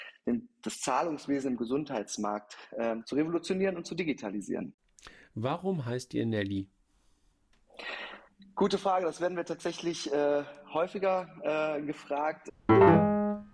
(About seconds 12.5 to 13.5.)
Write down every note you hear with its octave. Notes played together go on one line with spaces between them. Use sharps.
A2
G3
G2
E3
G#3